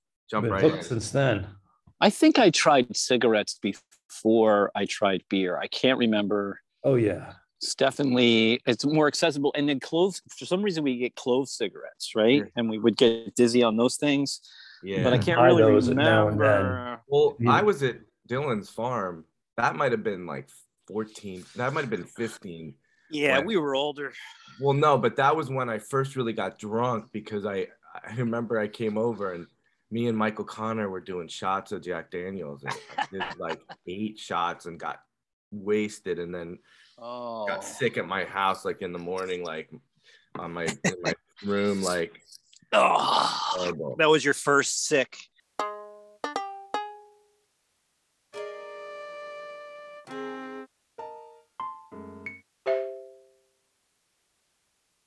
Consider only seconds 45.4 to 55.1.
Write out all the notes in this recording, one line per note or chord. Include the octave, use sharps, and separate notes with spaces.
G#3
D4
G4
G#4
G#4 A#4 D5 D#5
D#3 C4 G#4
A#4 D#5 A5
A5 C6
F#2 G#3 A3
C#7
G4 C5 E5